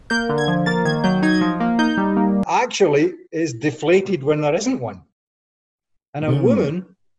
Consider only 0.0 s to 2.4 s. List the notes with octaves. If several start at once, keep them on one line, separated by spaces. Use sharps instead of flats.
A#3 G6
D3
G#6
F3
A#3 A6
D#3 G#6
F#3 G6
D#4 G#6
F3
A#3
D#4 G6
G3
A#3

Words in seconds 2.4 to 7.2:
actually is deflated when there isn't one. And a mm. woman